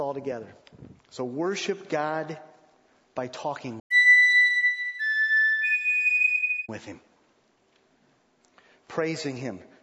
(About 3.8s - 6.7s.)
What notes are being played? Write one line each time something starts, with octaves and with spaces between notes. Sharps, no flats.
B6
A6
D#7